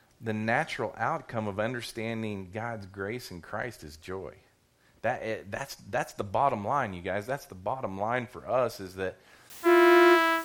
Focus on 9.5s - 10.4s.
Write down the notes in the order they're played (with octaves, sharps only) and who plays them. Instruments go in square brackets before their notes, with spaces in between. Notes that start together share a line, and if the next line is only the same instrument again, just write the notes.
[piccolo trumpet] E4 [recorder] F4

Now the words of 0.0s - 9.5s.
The natural outcome of understanding God's grace in Christ is joy. That it, that's that's the bottom line, you guys. That's the bottom line for us is that